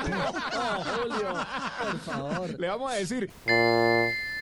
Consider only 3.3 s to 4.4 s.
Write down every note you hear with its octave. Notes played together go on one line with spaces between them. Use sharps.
A#2 A6 C7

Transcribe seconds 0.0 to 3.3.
Julio, por favor. Le vamos a decir.